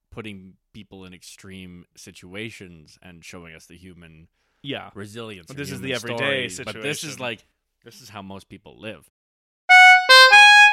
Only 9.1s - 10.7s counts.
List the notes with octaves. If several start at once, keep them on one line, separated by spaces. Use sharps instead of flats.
F#5
C5
G#5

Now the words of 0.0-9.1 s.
putting people in extreme situations and showing us the human yeah, resilience. But this is the everyday stories. But this is like this is how most people live.